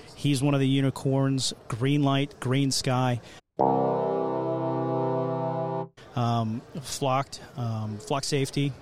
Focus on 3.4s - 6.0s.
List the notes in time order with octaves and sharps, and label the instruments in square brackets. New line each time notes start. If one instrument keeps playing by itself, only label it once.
[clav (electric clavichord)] C2 [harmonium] C3 E3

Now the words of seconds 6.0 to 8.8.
um, Flocked, um, Flock Safety.